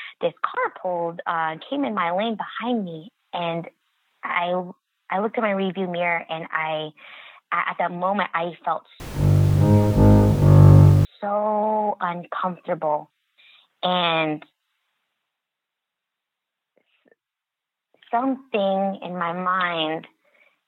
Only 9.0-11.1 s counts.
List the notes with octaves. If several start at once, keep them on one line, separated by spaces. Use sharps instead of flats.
G1
G#2
G#1
G1